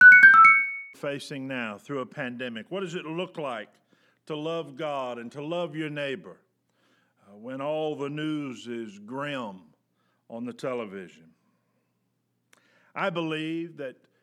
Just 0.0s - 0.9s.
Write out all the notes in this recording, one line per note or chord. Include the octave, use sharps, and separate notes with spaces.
F#6
C#7
G6
E6
C#7